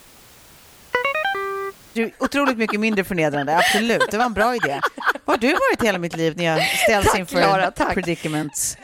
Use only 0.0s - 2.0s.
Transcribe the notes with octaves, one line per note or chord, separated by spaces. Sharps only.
B4
C#5
D#5
G5
G4